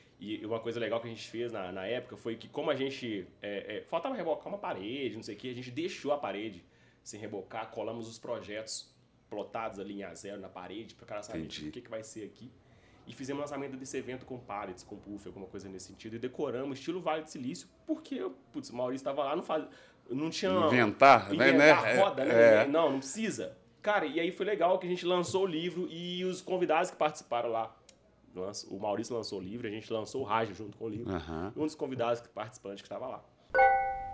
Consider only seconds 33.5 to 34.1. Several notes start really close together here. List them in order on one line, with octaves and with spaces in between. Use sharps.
C5 G5 F5